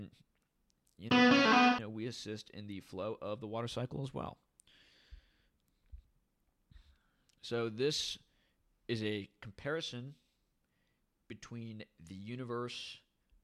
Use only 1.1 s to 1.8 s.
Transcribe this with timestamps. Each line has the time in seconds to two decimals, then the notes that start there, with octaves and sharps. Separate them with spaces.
1.12 B3
1.31 C#4
1.45 A3
1.52 B3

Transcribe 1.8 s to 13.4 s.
know, we assist in the flow of the water cycle as well. So this is a comparison between the universe,